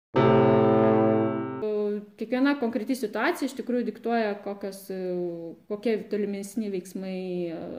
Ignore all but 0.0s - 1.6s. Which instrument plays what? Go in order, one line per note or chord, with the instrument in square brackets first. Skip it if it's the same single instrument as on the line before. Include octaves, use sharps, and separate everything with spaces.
[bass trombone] A2 [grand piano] C3